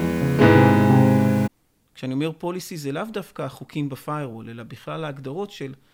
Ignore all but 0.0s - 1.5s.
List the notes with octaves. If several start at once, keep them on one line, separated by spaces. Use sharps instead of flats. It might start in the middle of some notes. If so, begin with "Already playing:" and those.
Already playing: E2 E3 F3 G#3
C#3
G#2 C3 E3 G#3
C3
B2
C3